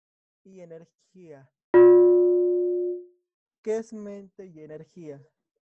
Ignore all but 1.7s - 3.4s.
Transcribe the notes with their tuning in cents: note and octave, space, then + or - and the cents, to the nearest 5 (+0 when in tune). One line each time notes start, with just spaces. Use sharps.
F4 +35 D5 +0